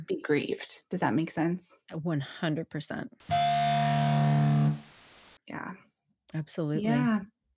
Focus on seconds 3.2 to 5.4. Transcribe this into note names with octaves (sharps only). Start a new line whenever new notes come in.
D2 F5